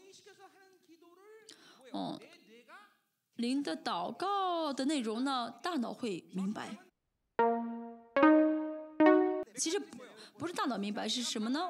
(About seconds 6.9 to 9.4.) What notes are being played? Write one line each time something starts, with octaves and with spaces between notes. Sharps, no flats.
A#3
C#4
D#4
D#4
F#4